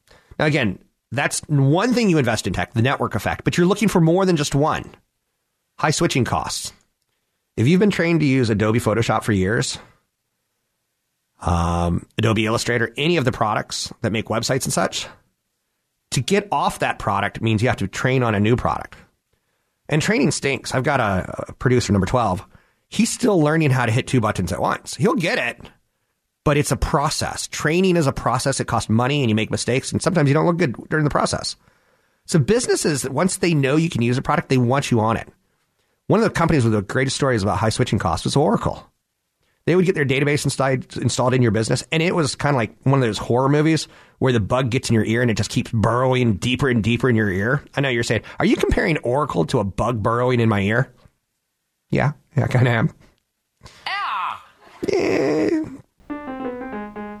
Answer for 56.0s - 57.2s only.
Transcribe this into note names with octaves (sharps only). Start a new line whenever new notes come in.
D4
C4
C4
B3
C4
G#3
G#3